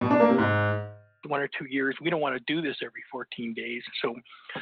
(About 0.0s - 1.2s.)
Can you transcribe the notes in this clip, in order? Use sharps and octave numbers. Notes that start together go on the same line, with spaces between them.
B2
D4
A#3
C3
G#2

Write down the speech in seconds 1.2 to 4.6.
one or two years. We don't want to do this every 14 days. So